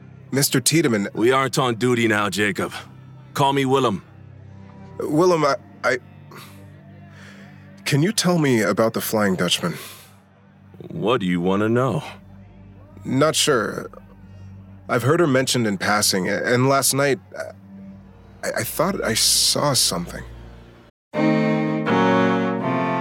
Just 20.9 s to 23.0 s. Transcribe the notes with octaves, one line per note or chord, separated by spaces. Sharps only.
D#3 A3 C4 D#4
A#2 F#3 A#3 C#4
C3 F3 A3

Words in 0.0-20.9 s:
Mr. Tiedemann. We aren't on duty now, Jacob. Call me Willem. Willem, I, I. Can you tell me about the Flying Dutchman? What do you want to know? Not sure. I've heard her mentioned in passing, and last night. I, I thought I saw something.